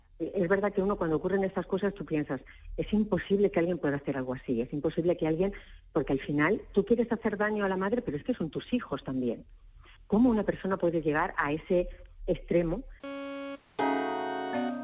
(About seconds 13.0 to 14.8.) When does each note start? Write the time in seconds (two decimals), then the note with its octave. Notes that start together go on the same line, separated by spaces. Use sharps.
13.03 C#4
13.79 C#3 A3 C#4 D#4 F#4 G#4
14.53 B3 D5 F5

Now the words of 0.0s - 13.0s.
Eh, Es verdad que uno cuando ocurren estas cosas tú piensas, es imposible que alguien pueda hacer algo así, es imposible que alguien, porque al final tú quieres hacer daño a la madre, pero es que son tus hijos también. ¿Cómo una persona puede llegar a ese extremo